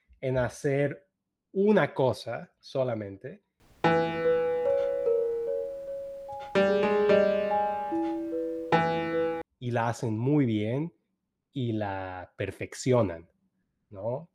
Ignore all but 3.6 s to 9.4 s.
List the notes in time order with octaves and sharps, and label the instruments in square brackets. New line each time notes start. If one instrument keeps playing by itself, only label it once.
[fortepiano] E3 [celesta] B4
[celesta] B4
C#5
A#4
C#5
C#5
G#5
[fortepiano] G3
[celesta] G#4
[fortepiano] G#3
[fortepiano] G3 [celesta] D#5
[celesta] G#5
E4
B4
[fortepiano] E3 [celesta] E4
[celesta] B4